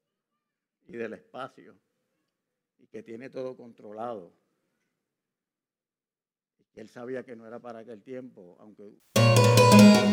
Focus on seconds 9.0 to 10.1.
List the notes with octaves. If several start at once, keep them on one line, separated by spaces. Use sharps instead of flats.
A#2 C#5
B4
A#2
B4
G#3
A#4
F#4